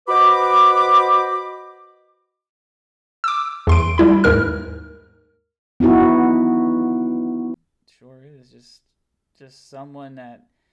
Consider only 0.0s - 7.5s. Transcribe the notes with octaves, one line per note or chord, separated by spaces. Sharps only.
F#4 B4 C5 D#5 B5 D6
D6 E6
E2 C6 D7
G3 E4 B5
D#2 G#2 A#4 F6
B3 D#4 E4 F#4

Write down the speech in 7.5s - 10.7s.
Sure is. Just just someone that